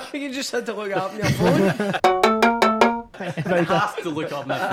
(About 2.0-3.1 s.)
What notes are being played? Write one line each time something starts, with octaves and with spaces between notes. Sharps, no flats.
F#3 F#4
A3 A4
A#3 A#4
A3 A4
A#3 A#4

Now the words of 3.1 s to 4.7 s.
I have to look up my